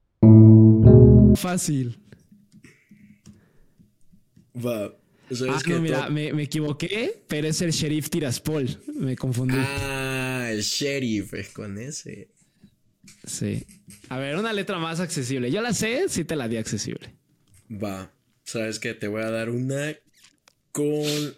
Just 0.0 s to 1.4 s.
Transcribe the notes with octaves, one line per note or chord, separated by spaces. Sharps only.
A2
D2 B2 G#3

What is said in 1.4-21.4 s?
fácil. Va. ¿Sabes Ah, no, mira, me, me equivoqué, pero es el Sheriff Tiraspol. Me confundí. Ah, el sheriff es con ese. Sí. A ver, una letra más accesible. Yo la sé, sí te la di accesible. Va. ¿Sabes qué? Te voy a dar una con